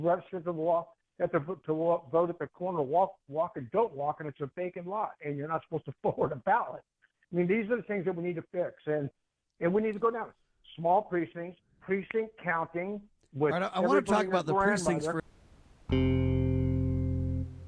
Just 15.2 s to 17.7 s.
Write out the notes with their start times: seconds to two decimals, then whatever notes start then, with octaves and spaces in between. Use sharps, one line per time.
15.89 F1 C3